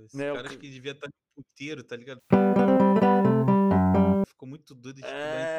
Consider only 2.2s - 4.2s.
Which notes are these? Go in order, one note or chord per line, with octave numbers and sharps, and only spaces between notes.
G3 B3
G3 B3
C4
G3
A3
G3 B3
C3 A3
G3
F#2
G3